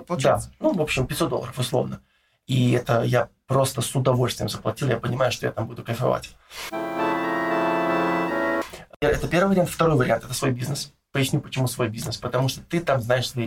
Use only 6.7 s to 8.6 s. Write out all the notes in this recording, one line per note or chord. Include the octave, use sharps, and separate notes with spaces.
F2 C#3 F3 A3 E4 G5
A5
A5
A#5
A5
A5
E2 E3 A3 C#4 E4 A#5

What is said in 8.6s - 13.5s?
Это первый вариант. Второй вариант– это свой бизнес. Поясню, почему свой бизнес. Потому что ты там знаешь свои